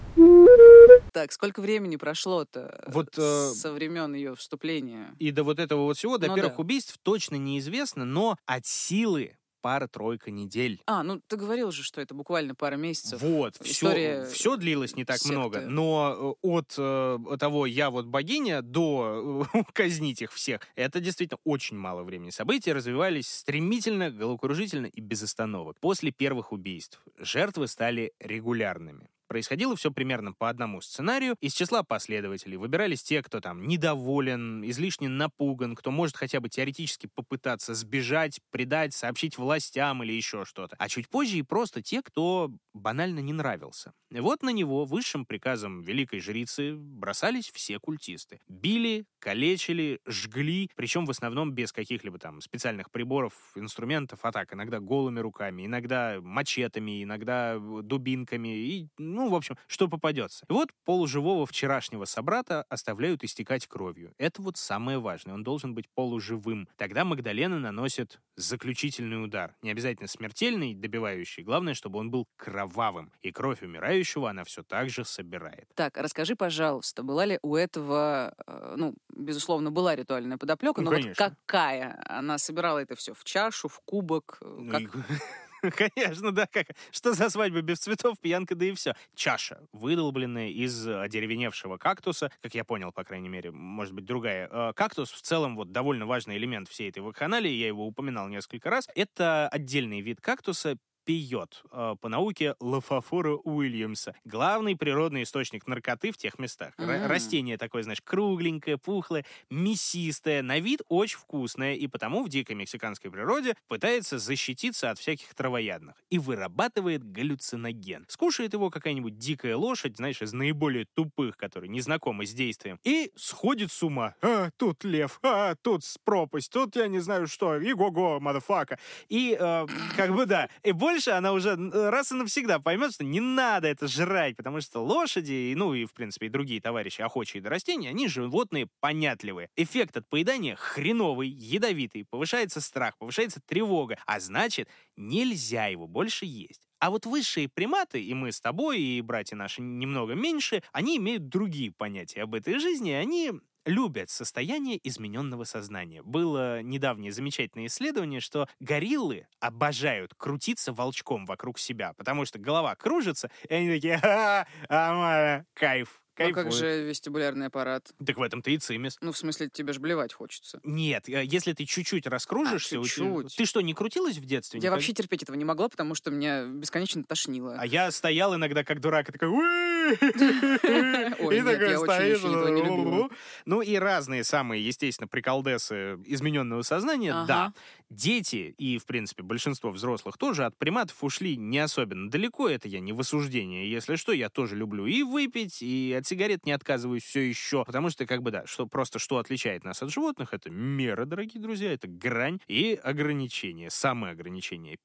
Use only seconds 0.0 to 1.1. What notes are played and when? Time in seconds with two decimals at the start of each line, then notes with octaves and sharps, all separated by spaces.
0.17 E4
0.27 F4
0.47 B4
0.57 A#4
0.88 B4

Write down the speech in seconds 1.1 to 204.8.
Так, сколько времени прошло-то вот, э, со времен ее вступления? И до вот этого вот всего, до ну, первых да. убийств точно неизвестно, но от силы пара-тройка недель. А, ну ты говорил же, что это буквально пара месяцев. Вот, История все, все длилось не так секты. много, но э, от э, того «я вот богиня» до э, казнить их всех, это действительно очень мало времени. События развивались стремительно, головокружительно и без остановок. После первых убийств жертвы стали регулярными. Происходило все примерно по одному сценарию. Из числа последователей выбирались те, кто там недоволен, излишне напуган, кто может хотя бы теоретически попытаться сбежать, предать, сообщить властям или еще что-то. А чуть позже и просто те, кто банально не нравился. Вот на него высшим приказом великой жрицы бросались все культисты. Били, калечили, жгли, причем в основном без каких-либо там специальных приборов, инструментов, а так, иногда голыми руками, иногда мачетами, иногда дубинками и, ну, ну, в общем, что попадется. И вот полуживого вчерашнего собрата оставляют истекать кровью. Это вот самое важное, он должен быть полуживым. Тогда Магдалена наносит заключительный удар. Не обязательно смертельный, добивающий. Главное, чтобы он был кровавым. И кровь умирающего она все так же собирает. Так, расскажи, пожалуйста, была ли у этого, э, ну, безусловно, была ритуальная подоплека, ну, но конечно. вот какая? Она собирала это все в чашу, в кубок? Э, ну как... Конечно, да. Как... Что за свадьба без цветов, пьянка, да и все. Чаша, выдолбленная из одеревеневшего кактуса, как я понял, по крайней мере, может быть, другая. Э, кактус в целом вот довольно важный элемент всей этой вакханалии, я его упоминал несколько раз. Это отдельный вид кактуса, пиот, э, по науке Лафофора Уильямса. Главный природный источник наркоты в тех местах. Mm-hmm. Растение такое, знаешь, кругленькое, пухлое, мясистое, на вид очень вкусное, и потому в дикой мексиканской природе пытается защититься от всяких травоядных и вырабатывает галлюциноген. Скушает его какая-нибудь дикая лошадь, знаешь, из наиболее тупых, которые не знакомы с действием, и сходит с ума. А, тут лев, а, тут пропасть, тут я не знаю что, и го-го, мадафака. И, э, как бы, да, и больше больше она уже раз и навсегда поймет, что не надо это жрать, потому что лошади, ну и, в принципе, и другие товарищи, охочие до растений, они животные понятливые. Эффект от поедания хреновый, ядовитый, повышается страх, повышается тревога, а значит, нельзя его больше есть. А вот высшие приматы, и мы с тобой, и братья наши немного меньше, они имеют другие понятия об этой жизни, они любят состояние измененного сознания. Было недавнее замечательное исследование, что гориллы обожают крутиться волчком вокруг себя, потому что голова кружится, и они такие, а, кайф, Кайфует. А как же вестибулярный аппарат? Так в этом-то и цимис. Ну, в смысле, тебе же блевать хочется. Нет, если ты чуть-чуть раскружишься... А, чуть-чуть. Ты что, не крутилась в детстве? Я никак? вообще терпеть этого не могла, потому что меня бесконечно тошнило. А я стоял иногда как дурак и такой... Ой, нет, я очень этого не любила. Ну и разные самые, естественно, приколдесы измененного сознания, да. Дети и, в принципе, большинство взрослых тоже от приматов ушли не особенно далеко. Это я не в осуждение. Если что, я тоже люблю и выпить, и от сигарет не отказываюсь все еще, потому что, как бы, да, что просто что отличает нас от животных, это мера, дорогие друзья, это грань и ограничение, самое ограничение.